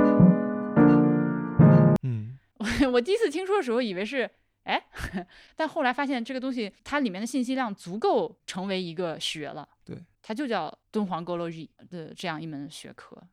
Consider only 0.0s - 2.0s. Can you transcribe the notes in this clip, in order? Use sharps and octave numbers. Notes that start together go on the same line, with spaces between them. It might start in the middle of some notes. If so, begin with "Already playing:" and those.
Already playing: G#3 B3 D4
E3 F#3
D3 F3 A#3 D4
A#2 D3 E3 F3 G#3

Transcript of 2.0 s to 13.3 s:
嗯，我 我第一次听说的时候以为是哎，但后来发现这个东西它里面的信息量足够成为一个学了。对，它就叫敦煌 Gology 的这样一门学科。